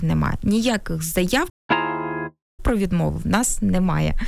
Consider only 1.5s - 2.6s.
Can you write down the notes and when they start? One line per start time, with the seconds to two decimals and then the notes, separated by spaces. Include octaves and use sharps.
1.71 D#2 E4 F4 G#4 C5 A#5